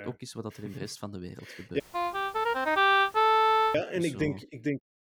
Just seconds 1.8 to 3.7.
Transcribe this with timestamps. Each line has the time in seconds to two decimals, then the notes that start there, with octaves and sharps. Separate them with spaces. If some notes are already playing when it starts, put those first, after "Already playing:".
1.94 F4
2.14 G4
2.35 A4
2.45 A#4
2.54 C4
2.66 D#4
2.76 G4
3.15 A4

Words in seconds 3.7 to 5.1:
Ja, en Dus ik zo, denk, ik denk